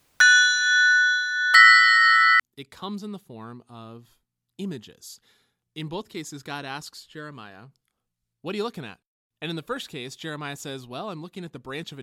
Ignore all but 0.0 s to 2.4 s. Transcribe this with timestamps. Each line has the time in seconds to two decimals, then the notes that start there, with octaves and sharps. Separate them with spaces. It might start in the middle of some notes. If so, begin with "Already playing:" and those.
0.20 F#6 A6
1.54 E6 A#6 B6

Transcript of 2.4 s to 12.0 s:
it comes in the form of images. In both cases, God asks Jeremiah, What are you looking at? And in the first case, Jeremiah says, Well, I'm looking at the branch of a